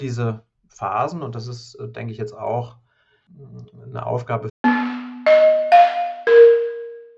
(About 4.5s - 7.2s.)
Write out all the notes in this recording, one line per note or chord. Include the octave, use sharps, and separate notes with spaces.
B3
D#5
F5
A#4